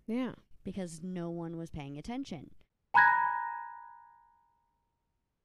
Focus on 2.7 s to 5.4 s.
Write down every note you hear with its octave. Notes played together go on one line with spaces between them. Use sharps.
G#5 A#5 B5 F#6 G#6 A#6